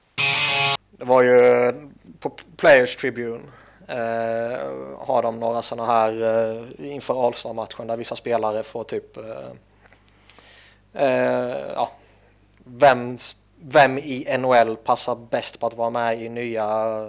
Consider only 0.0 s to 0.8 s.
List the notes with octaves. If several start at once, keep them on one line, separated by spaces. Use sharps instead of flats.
C#3
D3
C#3